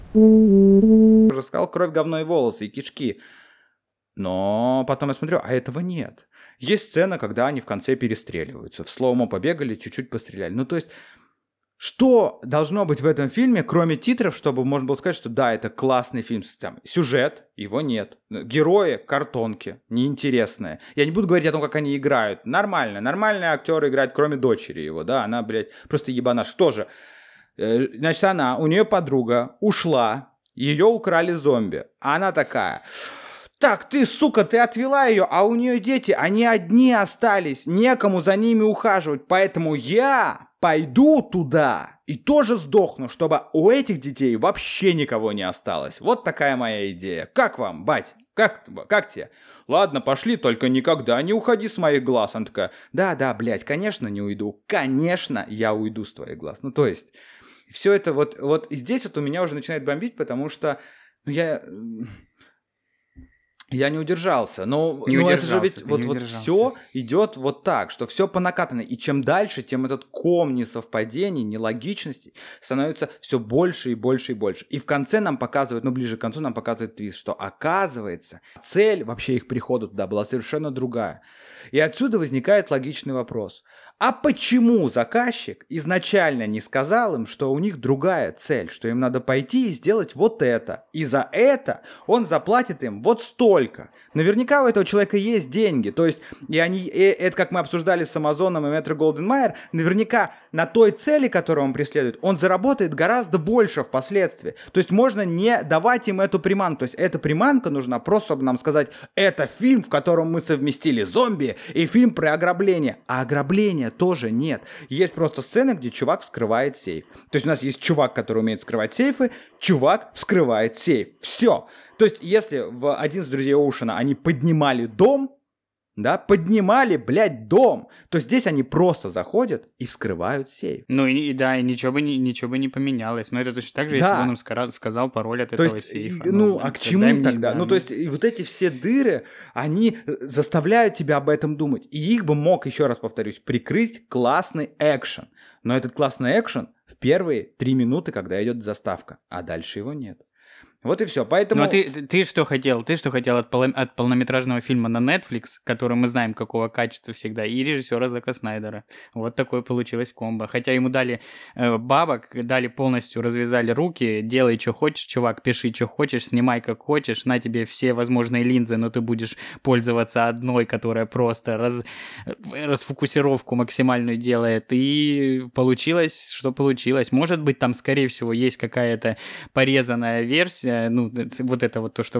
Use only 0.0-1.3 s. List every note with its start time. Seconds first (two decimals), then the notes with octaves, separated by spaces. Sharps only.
0.15 A3
0.48 G3
0.82 A3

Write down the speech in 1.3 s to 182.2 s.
уже сказал, кровь, говно и волосы, и кишки. Но потом я смотрю, а этого нет. Есть сцена, когда они в конце перестреливаются. В слоумо побегали, чуть-чуть постреляли. Ну, то есть, что должно быть в этом фильме, кроме титров, чтобы можно было сказать, что да, это классный фильм. Там, сюжет, его нет. Герои, картонки, неинтересные. Я не буду говорить о том, как они играют. Нормально, нормальные актеры играют, кроме дочери его, да, она, блядь, просто ебанаш. Тоже. Э, значит, она, у нее подруга ушла, ее украли зомби. Она такая, так, ты, сука, ты отвела ее, а у нее дети, они одни остались, некому за ними ухаживать, поэтому я пойду туда и тоже сдохну, чтобы у этих детей вообще никого не осталось. Вот такая моя идея. Как вам, бать? Как, как тебе? Ладно, пошли, только никогда не уходи с моих глаз. Она такая, да-да, блядь, конечно не уйду. Конечно, я уйду с твоих глаз. Ну, то есть, все это вот, вот здесь вот у меня уже начинает бомбить, потому что ну, я я не удержался, но, не но удержался, это же ведь вот, вот все идет вот так, что все по накатанной. И чем дальше, тем этот ком несовпадений, нелогичностей становится все больше и больше и больше. И в конце нам показывают, ну ближе к концу нам показывают твист, что оказывается цель вообще их прихода туда была совершенно другая. И отсюда возникает логичный вопрос. А почему заказчик изначально не сказал им, что у них другая цель, что им надо пойти и сделать вот это, и за это он заплатит им вот столько? Наверняка у этого человека есть деньги, то есть, и они, и это как мы обсуждали с Амазоном и Метро Голден Майер, наверняка на той цели, которую он преследует, он заработает гораздо больше впоследствии. То есть можно не давать им эту приманку, то есть эта приманка нужна просто, чтобы нам сказать, это фильм, в котором мы совместили зомби и фильм про ограбление, а ограбление тоже нет. Есть просто сцены, где чувак вскрывает сейф. То есть у нас есть чувак, который умеет вскрывать сейфы, чувак вскрывает сейф. Все. То есть если в «Один из друзей Оушена» они поднимали дом, да, поднимали, блядь, дом, то здесь они просто заходят и вскрывают сейф. Ну и да, и ничего бы, ничего бы не поменялось. Но это точно так же, да. если бы он им сказал пароль от то этого есть, сейфа. Ну, ну а к чему мне, тогда? Да, ну, ну, то есть, и вот эти все дыры, они э, заставляют тебя об этом думать. И их бы мог, еще раз повторюсь, прикрыть классный экшен. Но этот классный экшен в первые три минуты, когда идет заставка, а дальше его нет. Вот и все. Поэтому... Ну а ты, ты что хотел? Ты что хотел от, пол... от полнометражного фильма на Netflix, который мы знаем какого качества всегда, и режиссера Зака Снайдера. Вот такое получилось комбо. Хотя ему дали э, бабок, дали полностью, развязали руки, делай, что хочешь, чувак, пиши, что хочешь, снимай, как хочешь, на тебе все возможные линзы, но ты будешь пользоваться одной, которая просто раз... расфокусировку максимальную делает. И получилось, что получилось. Может быть, там, скорее всего, есть какая-то порезанная версия, ну, вот это вот то, что